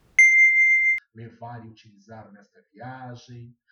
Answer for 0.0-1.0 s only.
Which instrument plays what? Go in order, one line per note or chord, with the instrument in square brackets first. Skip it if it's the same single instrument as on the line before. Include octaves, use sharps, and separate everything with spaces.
[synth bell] C7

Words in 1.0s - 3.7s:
levar e utilizar nesta viagem,